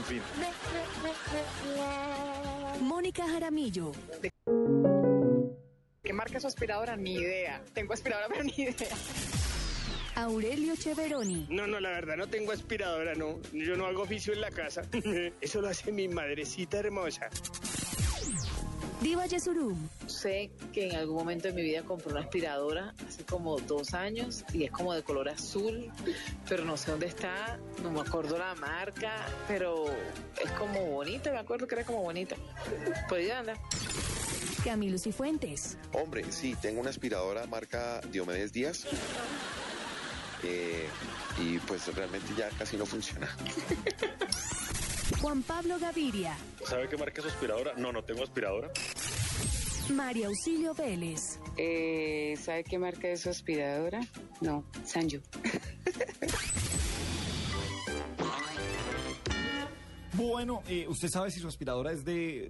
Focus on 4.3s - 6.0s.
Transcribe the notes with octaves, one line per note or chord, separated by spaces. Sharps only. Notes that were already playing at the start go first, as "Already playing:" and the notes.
A#3 G#4
C#3 A#4
G3 C#5
C#3 B4
B2 B4